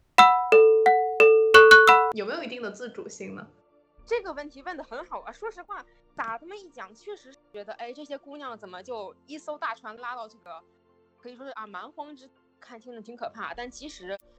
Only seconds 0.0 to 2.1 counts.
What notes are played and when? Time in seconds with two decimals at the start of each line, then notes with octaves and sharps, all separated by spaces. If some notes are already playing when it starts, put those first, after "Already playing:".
0.18 F#5 B5 E6
0.52 A4
0.86 F#5
1.20 A4
1.54 A4 C#6 F#6
1.71 C#6 F#6
1.87 F#5 B5 E6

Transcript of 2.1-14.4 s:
有没有一定的自主性呢？这个问题问的很好啊。说实话，打这么一讲，确实是觉得，哎，这些姑娘怎么就一艘大船拉到这个，可以说是啊蛮荒之，看听着挺可怕，但其实。